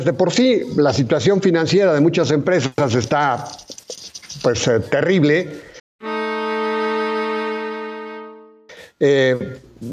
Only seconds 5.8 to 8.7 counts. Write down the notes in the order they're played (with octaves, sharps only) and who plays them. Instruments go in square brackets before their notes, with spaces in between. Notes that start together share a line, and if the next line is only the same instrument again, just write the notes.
[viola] A3 D#4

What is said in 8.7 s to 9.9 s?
Eh,